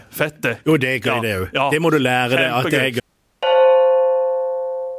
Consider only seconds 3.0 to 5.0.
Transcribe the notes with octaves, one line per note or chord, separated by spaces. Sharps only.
C5 C#5 F5 A5